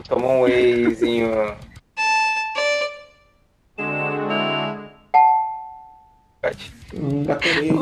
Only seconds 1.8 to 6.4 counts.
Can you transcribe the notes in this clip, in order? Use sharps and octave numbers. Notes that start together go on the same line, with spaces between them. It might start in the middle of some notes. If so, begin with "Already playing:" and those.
A5
D5
D3 G#3 C4 D4 F#4 E7
E4 F7
F#5 A5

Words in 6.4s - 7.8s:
Um gatorade.